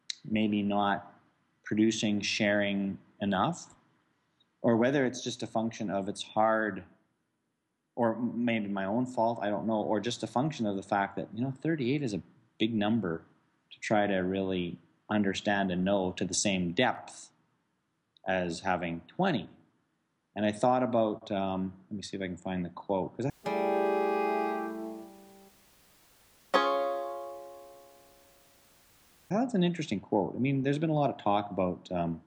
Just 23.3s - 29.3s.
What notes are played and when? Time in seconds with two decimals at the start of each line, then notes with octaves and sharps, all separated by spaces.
23.46 G3 A3 E4 G4 G#4
26.54 C#4 F4 G#4 C#5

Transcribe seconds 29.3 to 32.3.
that's an interesting quote. I mean, there's been a lot of talk about um,